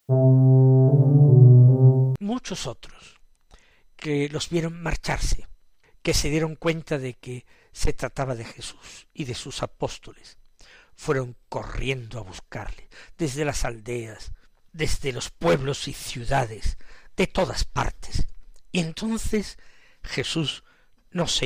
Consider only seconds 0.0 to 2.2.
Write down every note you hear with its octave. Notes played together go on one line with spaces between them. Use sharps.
C3
D3
C3
D3
B2
C3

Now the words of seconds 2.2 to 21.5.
muchos otros, que los vieron marcharse, que se dieron cuenta de que se trataba de Jesús y de sus apóstoles, fueron corriendo a buscarle, desde las aldeas, desde los pueblos y ciudades, de todas partes, y entonces Jesús no se